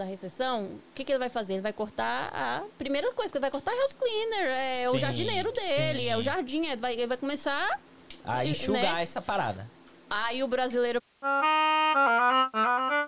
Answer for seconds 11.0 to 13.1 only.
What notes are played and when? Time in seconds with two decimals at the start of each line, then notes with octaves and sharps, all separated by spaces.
11.24 C#4
11.42 D#4
11.95 C#4
12.07 A#3
12.19 B3
12.31 C4
12.55 A3
12.66 B3
12.78 C4
12.90 D4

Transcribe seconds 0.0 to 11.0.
da recessão, o que, que ele vai fazer? Ele vai cortar a primeira coisa que ele vai cortar é house cleaner, é o Sim, jardineiro dele, sim. é o jardim, ele vai, ele vai começar A né? enxugar essa parada. Aí o brasileiro